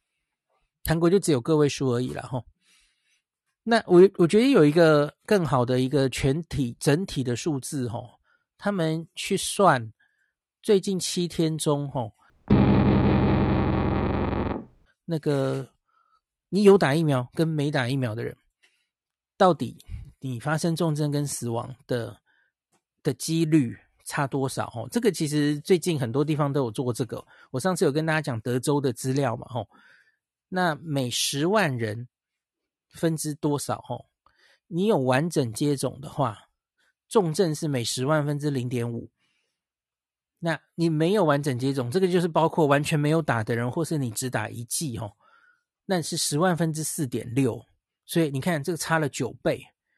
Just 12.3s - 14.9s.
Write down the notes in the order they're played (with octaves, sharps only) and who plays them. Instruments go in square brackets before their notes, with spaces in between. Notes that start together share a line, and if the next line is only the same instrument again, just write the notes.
[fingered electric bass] F1 C2 G#2